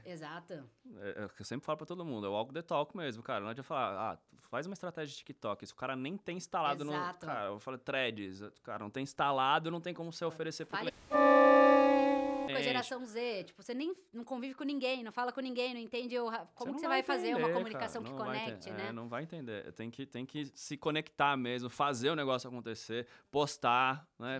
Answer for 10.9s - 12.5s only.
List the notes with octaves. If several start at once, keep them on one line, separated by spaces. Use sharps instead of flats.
C4 C#4 D#4 E4 D5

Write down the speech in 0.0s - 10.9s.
Exato. É, é, eu sempre falo para todo mundo, é o walk the talk mesmo, cara não adianta falar, ah, faz uma estratégia de TikTok. Se o cara nem tem instalado Exato. no. Cara, eu falo threads, cara, não tem instalado, não tem como você oferecer pro Fale